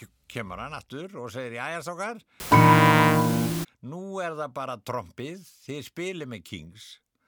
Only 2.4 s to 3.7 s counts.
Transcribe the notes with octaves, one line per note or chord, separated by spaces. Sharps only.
A#2 D#3 E3 D4 B5 C#7